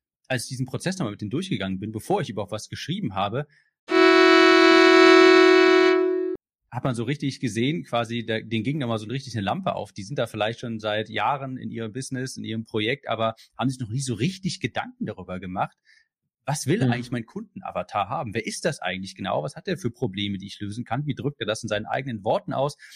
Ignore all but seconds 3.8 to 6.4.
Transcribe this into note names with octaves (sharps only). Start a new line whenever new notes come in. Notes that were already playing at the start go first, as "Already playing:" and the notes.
E4 F#4